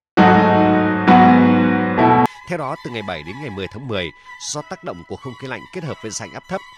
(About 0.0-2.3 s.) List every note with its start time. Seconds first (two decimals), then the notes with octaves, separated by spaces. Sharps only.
0.17 G#2 F#3 A3 D#4 F#4
1.07 G#2 F#3 B3 F#4
1.98 B2 A3 E4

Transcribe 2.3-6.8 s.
Theo đó, từ ngày 7 đến ngày 10 tháng 10, do tác động của không khí lạnh kết hợp với rãnh áp thấp,